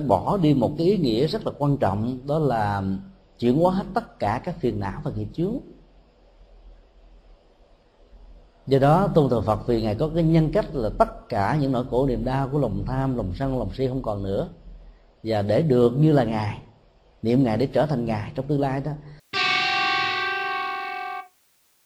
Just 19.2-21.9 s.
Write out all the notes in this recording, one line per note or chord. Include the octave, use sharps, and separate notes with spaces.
F#4 G4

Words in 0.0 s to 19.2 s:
bỏ đi một cái ý nghĩa rất là quan trọng, đó là chuyển hóa hết tất cả các phiền não và nghiệp chướng. Do đó, tôn thờ phật vì ngài có cái nhân cách là tất cả những nỗi khổ niềm đau của lòng tham, lòng sân, lòng si không còn nữa. Và để được như là ngài, niệm ngài để trở thành ngài trong tương lai đó,